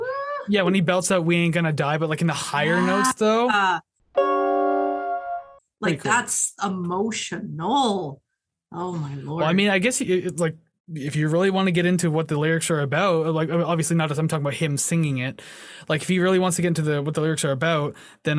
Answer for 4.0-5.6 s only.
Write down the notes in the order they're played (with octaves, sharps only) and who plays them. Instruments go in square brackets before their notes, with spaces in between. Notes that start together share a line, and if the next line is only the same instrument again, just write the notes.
[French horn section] D4 G4 [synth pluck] C#5 [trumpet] F5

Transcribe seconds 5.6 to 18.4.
like cool. that's emotional. Oh my lord. Well, I mean, I guess it- it's like if you really want to get into what the lyrics are about, like obviously not as I'm talking about him singing it. Like if he really wants to get into the what the lyrics are about, then